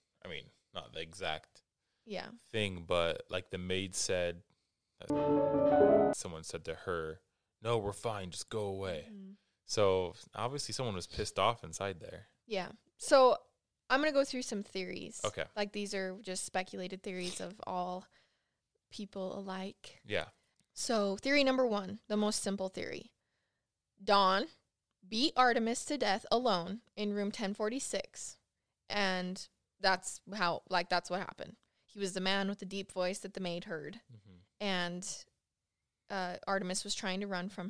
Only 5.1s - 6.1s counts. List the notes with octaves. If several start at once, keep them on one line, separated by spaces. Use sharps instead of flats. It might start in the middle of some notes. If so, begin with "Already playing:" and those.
Already playing: D3 D4
A4
D4
C#5
C#4 D5
F#5
G#3
E5